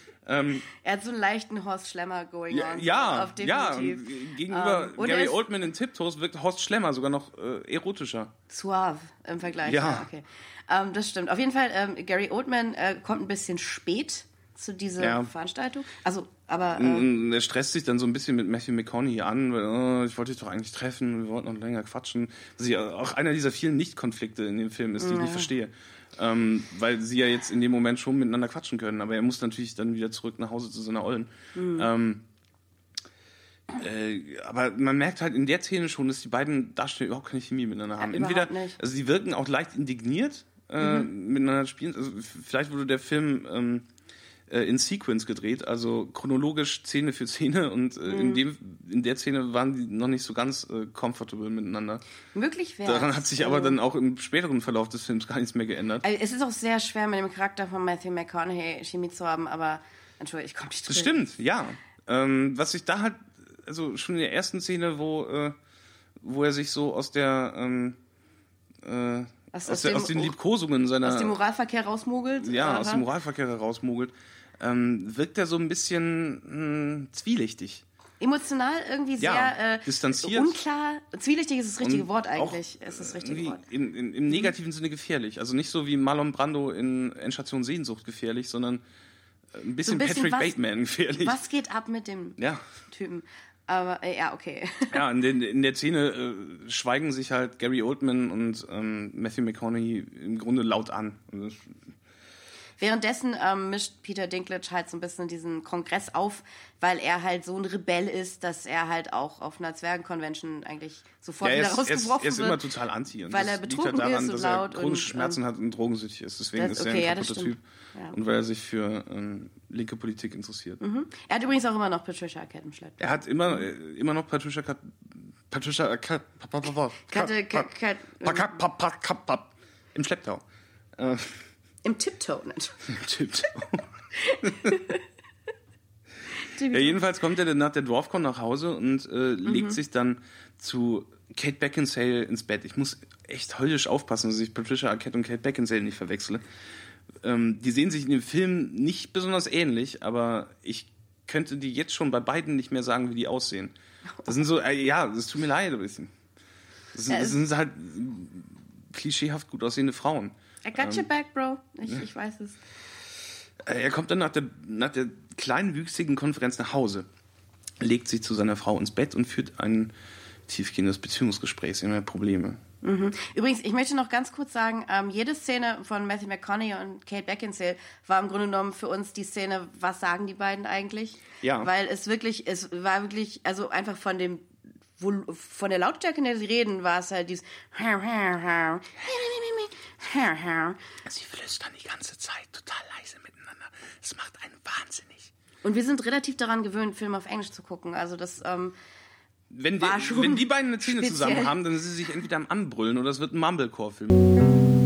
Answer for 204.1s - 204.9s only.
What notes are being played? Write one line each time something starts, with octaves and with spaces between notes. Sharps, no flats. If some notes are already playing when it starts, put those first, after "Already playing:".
Already playing: F#2 F#3 B3 F#4
C3 G3 B3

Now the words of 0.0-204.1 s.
Ähm, Er hat so einen leichten Horst Schlemmer going ja, on. ja, auf ja. definitiv. Gegenüber Ähm, und Gary ist Oldman in Tiptoes wirkt Horst Schlemmer sogar noch äh, erotischer. Suave im Vergleich. Ja. okay. Ähm, das stimmt. Auf jeden Fall, ähm, Gary Oldman äh, kommt ein bisschen spät zu dieser Ja. Veranstaltung. Also, aber äh, Und er stresst sich dann so ein bisschen mit Matthew McConaughey an, weil oh, ich wollte dich doch eigentlich treffen, wir wollten noch länger quatschen. Was ja auch einer dieser vielen Nicht-Konflikte in dem Film ist, die ich nicht verstehe. Ähm, weil sie ja jetzt in dem Moment schon miteinander quatschen können, aber er muss natürlich dann wieder zurück nach Hause zu seiner Ollen. Ähm, äh, aber man merkt halt in der Szene schon, dass die beiden Darsteller überhaupt keine Chemie miteinander haben. überhaupt Entweder, also die wirken auch leicht indigniert äh, miteinander spielen. Also vielleicht wurde der Film ähm, äh, in Sequence gedreht, also chronologisch Szene für Szene und äh, in dem in der Szene waren die noch nicht so ganz äh, comfortable miteinander. möglich wäre Daran hat sich aber dann auch im späteren Verlauf des Films gar nichts mehr geändert. Also, es ist auch sehr schwer, mit dem Charakter von Matthew McConaughey Chemie zu haben, aber Entschuldigung, ich komme nicht Das drüber. stimmt, ja. Ähm, was ich da halt, also schon in der ersten Szene, wo, äh, wo er sich so aus der, ähm, äh, aus, aus der, aus den Liebkosungen seiner, Aus dem Moralverkehr rausmogelt. ja, aus Aha. dem Moralverkehr herausmogelt, ähm, wirkt er so ein bisschen mh, zwielichtig. Emotional irgendwie Ja, sehr äh, distanziert. unklar. Zwielichtig ist das richtige Und Wort eigentlich. Ist das richtige Wort. In, in, Im negativen Sinne gefährlich. Also nicht so wie Marlon Brando in Endstation Sehnsucht gefährlich, sondern äh, ein bisschen, So ein bisschen Patrick was- Bateman gefährlich. Was geht ab mit dem Ja. Typen? Aber äh, ja, okay. Ja, in, den, in der Szene äh, schweigen sich halt Gary Oldman und ähm, Matthew McConaughey im Grunde laut an. Also das- Währenddessen ähm, mischt Peter Dinklage halt so ein bisschen diesen Kongress auf, weil er halt so ein Rebell ist, dass er halt auch auf einer Zwergenconvention eigentlich sofort Ja, er wieder ist, er ist, rausgeworfen er ist wird. immer total anti. Und weil er liegt betrunken halt daran, ist und dass er chronische und, Schmerzen ähm, hat und drogensüchtig ist. Deswegen das- ist er okay, ja, ein kaputter stimmt. Typ. Ja. Und weil er sich für ähm, linke Politik interessiert. Er hat übrigens auch immer noch Patricia Arquette im Schlepp. Er hat immer, äh, immer noch Patricia, Cat- Patricia Arquette. Im Schlepptau. Im Tiptoe, nicht? Tiptoe. Ja, jedenfalls kommt er dann nach der Dwarfcon nach Hause und äh, legt sich dann zu Kate Beckinsale ins Bett. Ich muss echt höllisch aufpassen, dass ich Patricia Arquette und Kate Beckinsale nicht verwechsle. Ähm, die sehen sich in dem Film nicht besonders ähnlich, aber ich könnte die jetzt schon bei beiden nicht mehr sagen, wie die aussehen. Das sind so, äh, ja, das tut mir leid, aber ich, das, sind, das sind halt klischeehaft gut aussehende Frauen. I got Ähm. your back, Bro. Ich, ich weiß es. Er kommt dann nach der, nach der kleinwüchsigen Konferenz nach Hause, legt sich zu seiner Frau ins Bett und führt ein tiefgehendes Beziehungsgespräch. Sie haben ja Probleme. Mhm. Übrigens, ich möchte noch ganz kurz sagen, ähm, jede Szene von Matthew McConaughey und Kate Beckinsale war im Grunde genommen für uns die Szene, was sagen die beiden eigentlich? Ja. Weil es wirklich, es war wirklich, also einfach von dem, Vol- von der Lautstärke, in der sie reden, war es halt dieses Sie flüstern die ganze Zeit total leise miteinander. Das macht einen wahnsinnig. Und wir sind relativ daran gewöhnt, Filme auf Englisch zu gucken. Also das, ähm, Wenn, schon wenn die beiden eine Szene zusammen haben, dann sind sie sich entweder am Anbrüllen oder es wird ein Mumblecore-Film.